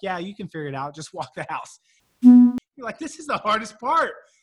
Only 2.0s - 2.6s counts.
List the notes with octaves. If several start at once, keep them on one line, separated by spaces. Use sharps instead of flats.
B3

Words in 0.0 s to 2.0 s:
yeah, you can figure it out, just walk the house.